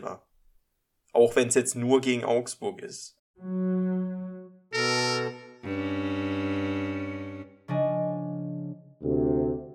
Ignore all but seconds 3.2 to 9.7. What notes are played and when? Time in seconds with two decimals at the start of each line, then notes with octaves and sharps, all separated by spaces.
3.37 F#3
4.73 B2 A4 A#4
5.64 G2 C#4
7.68 C#3 F3 D4 D#5 G#5
9.03 D2 C3